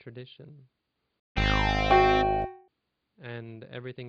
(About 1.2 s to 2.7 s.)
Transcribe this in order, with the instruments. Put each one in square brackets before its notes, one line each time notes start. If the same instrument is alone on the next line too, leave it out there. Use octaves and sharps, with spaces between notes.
[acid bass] G#1 [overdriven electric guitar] C4
[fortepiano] F#4 [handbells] G5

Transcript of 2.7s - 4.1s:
and everything